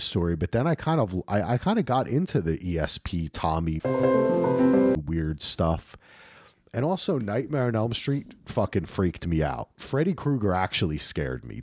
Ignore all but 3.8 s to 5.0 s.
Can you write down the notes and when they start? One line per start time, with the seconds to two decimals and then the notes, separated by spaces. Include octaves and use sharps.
3.84 C3 C5
3.94 B4
3.99 C3 C5
4.14 A3
4.29 F3
4.44 C3 B4
4.59 C4
4.73 G3 C5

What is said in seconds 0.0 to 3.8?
story, but then I kind of I, I kind of got into the ESP Tommy